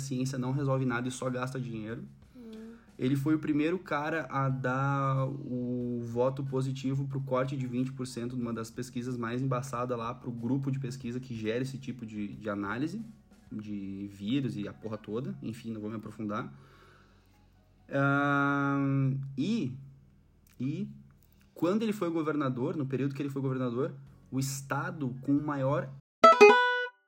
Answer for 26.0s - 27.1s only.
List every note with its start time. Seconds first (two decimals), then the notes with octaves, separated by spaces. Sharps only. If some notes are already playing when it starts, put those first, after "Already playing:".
26.24 E5
26.32 B4
26.41 G#4
26.49 B4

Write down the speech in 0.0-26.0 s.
ciência não resolve nada e só gasta dinheiro. Ele foi o primeiro cara a dar o voto positivo pro corte de 20% de uma das pesquisas mais embaçadas lá pro grupo de pesquisa que gera esse tipo de, de análise de vírus e a porra toda. Enfim, não vou me aprofundar. Ahn, e, e quando ele foi governador, no período que ele foi governador, o estado com o maior